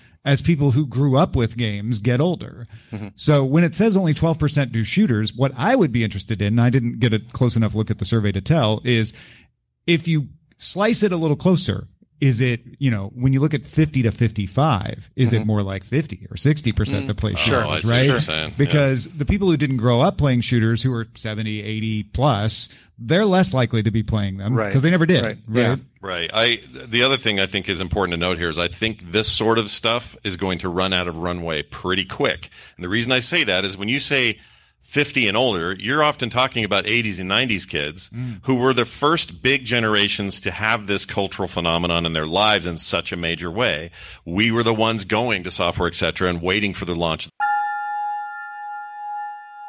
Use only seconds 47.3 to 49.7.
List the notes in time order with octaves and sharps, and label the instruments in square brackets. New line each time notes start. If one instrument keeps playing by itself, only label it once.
[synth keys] G#5 F6 A6